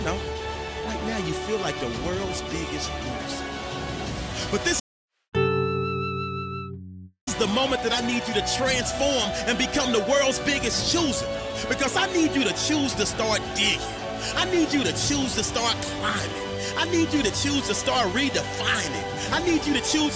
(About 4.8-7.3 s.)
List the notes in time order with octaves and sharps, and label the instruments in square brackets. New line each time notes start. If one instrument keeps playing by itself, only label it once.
[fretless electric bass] F#2 [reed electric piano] C3 G4 [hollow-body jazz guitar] A4 [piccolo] E6